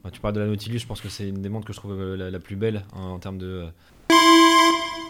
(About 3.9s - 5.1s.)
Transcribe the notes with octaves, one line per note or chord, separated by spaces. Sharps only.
E4 C6